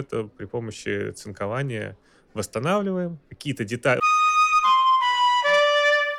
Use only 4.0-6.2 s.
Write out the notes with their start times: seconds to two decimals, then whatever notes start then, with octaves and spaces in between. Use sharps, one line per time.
4.01 D#6
4.63 C6
5.01 B5
5.44 D5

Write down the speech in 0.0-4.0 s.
это при помощи цинкования восстанавливаем. Какие-то детали.